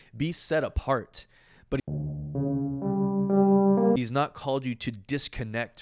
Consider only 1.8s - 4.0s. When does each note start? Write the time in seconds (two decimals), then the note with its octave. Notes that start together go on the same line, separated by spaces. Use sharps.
1.88 D2
2.35 C#3
2.82 G3
3.30 G3
3.77 A#3